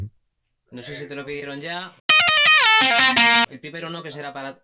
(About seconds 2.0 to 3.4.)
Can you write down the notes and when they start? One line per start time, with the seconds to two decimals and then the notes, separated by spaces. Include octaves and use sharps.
2.10 D#5
2.20 F5
2.29 D#5
2.37 D5
2.46 D#5
2.65 A4
2.82 C4
2.91 A#3
2.99 C4
3.17 A#3